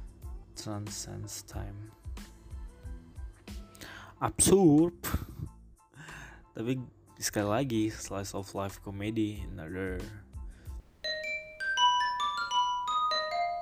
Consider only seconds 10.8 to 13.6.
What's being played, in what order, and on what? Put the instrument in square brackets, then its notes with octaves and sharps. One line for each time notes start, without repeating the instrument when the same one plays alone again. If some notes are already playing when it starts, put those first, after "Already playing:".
[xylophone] D#5
D7
G6
B5
A6
D6
F6
B5
D#6
D#5
F5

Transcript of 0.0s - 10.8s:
transcends time. Absurd, tapi sekali lagi slice of life comedy another